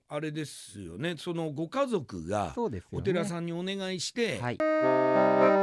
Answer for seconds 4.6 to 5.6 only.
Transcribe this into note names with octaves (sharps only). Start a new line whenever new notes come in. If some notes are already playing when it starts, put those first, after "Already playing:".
Already playing: D#4
C3
G3
C4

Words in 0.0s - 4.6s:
あれですよね。そのご家族が。お寺さんにお願いして、はい。